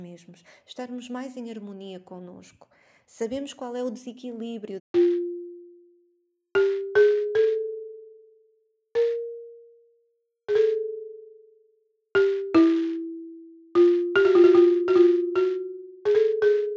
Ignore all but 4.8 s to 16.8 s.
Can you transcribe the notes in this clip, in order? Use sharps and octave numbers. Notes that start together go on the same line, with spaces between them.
F4
G4
G#4
A4
A#4
G#4
A4
G4
E4
F4
G4
F#4
F4
F#4
F4
F#4
F4
F#4
G#4
A4
G#4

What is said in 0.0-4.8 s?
mesmos, estarmos mais em harmonia connosco. Sabemos qual é o desequilíbrio